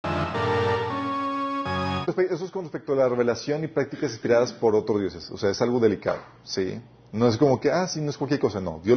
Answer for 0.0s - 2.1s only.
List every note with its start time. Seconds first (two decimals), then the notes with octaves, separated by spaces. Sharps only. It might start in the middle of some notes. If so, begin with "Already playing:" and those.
0.04 F2 D3 D#3 G#3 E5
0.34 G2 A#2 D4 A4 A#4
0.90 C#4
1.65 F#2 C#3 G#5 D#6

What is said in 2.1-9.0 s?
respe- eso es con respecto a la revelación y prácticas inspiradas por otros dioses. O sea, es algo delicado, ¿sí? No es como que, ah, sí, no es cualquier cosa. No, Dios